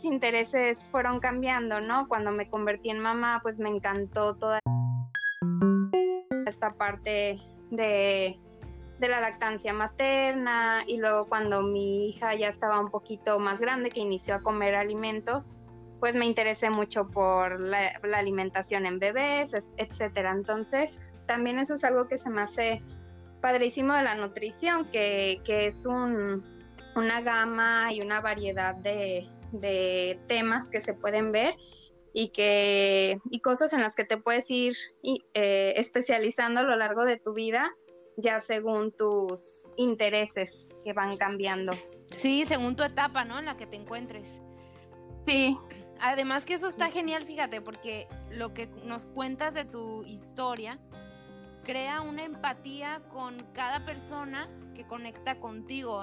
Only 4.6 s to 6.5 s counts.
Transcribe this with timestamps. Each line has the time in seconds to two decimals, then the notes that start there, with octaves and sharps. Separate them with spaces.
4.66 B2
5.15 G#6
5.42 F3
5.62 G3
5.93 F#4
6.31 C4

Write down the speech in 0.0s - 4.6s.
intereses fueron cambiando, ¿no? Cuando me convertí en mamá, pues me encantó toda